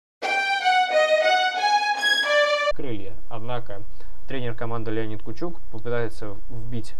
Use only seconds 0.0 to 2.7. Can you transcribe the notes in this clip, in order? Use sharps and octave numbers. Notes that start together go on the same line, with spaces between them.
G5
F#5
D#5
F#5
G#5
G#6
D5